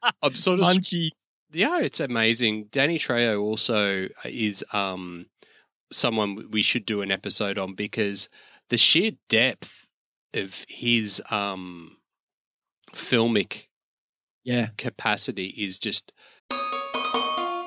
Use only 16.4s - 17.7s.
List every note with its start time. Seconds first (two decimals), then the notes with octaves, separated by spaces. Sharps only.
16.51 C#5 D#6
16.72 C#5
16.94 D#5 C#6
17.05 D#6
17.14 D#5 C#6
17.37 F4